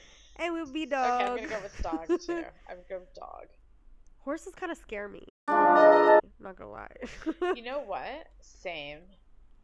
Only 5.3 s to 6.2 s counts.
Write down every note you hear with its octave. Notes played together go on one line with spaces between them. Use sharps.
F3 G#3 D4
A4 B4 D#5 A#5
D#5
G#5 A5